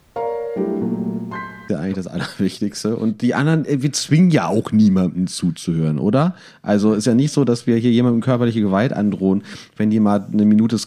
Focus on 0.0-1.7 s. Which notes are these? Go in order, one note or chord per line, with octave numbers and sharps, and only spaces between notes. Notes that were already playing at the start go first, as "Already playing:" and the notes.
A#4 C#5 D5 F5 A#5
F#3 G3 A3 D4 E4 G4
A#2 F#3 A3
C6 G6 B6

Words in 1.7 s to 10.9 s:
ja eigentlich das Allerwichtigste. Und die anderen, äh, wir zwingen ja auch niemanden zuzuhören, oder? Also ist ja nicht so, dass wir hier jemandem körperliche Gewalt androhen, wenn die mal eine Minute